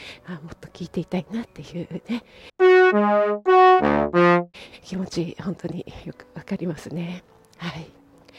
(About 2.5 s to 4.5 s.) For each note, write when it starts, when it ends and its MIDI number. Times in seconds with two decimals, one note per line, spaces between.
2.61 2.92 66
2.92 3.33 56
3.47 3.76 66
3.81 4.03 38
4.14 4.38 53